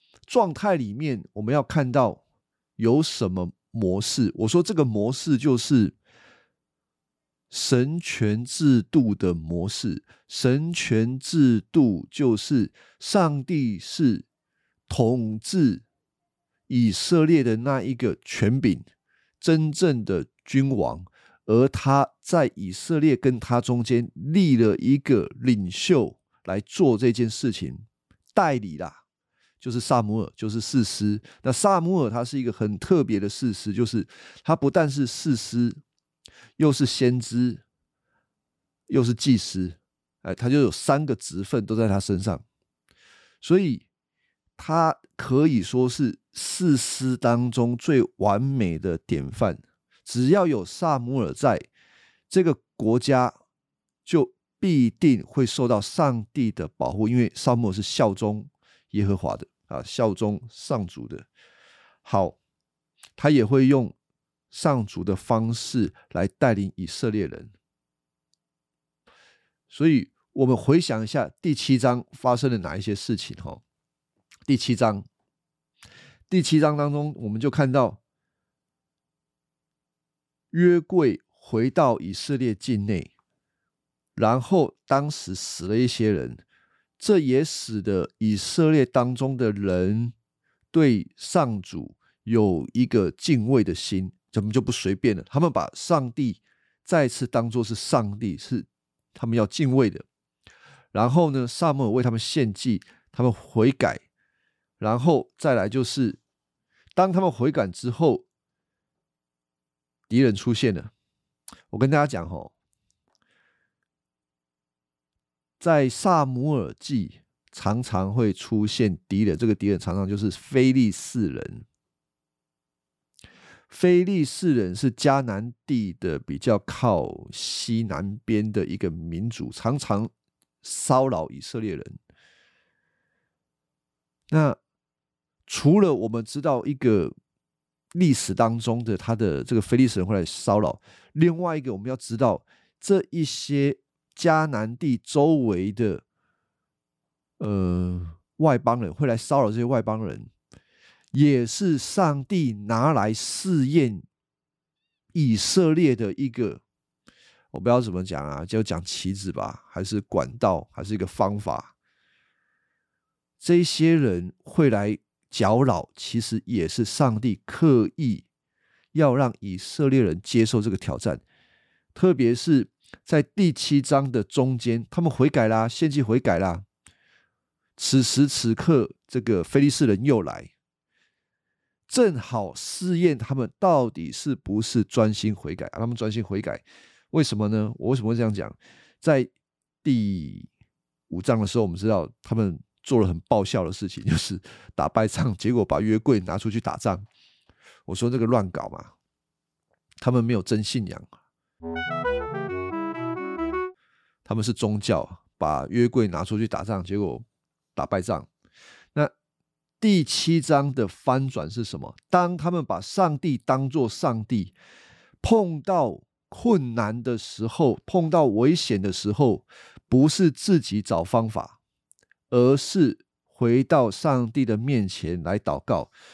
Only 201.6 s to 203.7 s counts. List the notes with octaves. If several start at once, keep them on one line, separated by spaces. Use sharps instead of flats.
E2
F#5
C#3 E3 B3
E5
C#2 B4
A4
C#3 E3 A3
G4
F#2 F#4
C#3 G3 E4
B2 E4
G3 C#4 E4 F#4
C#2 E4
F#4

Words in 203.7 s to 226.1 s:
他们是宗教，把约柜拿出去打仗，结果打败仗。那第七章的翻转是什么？当他们把上帝当作上帝，碰到困难的时候，碰到危险的时候，不是自己找方法，而是。回到上帝的面前来祷告，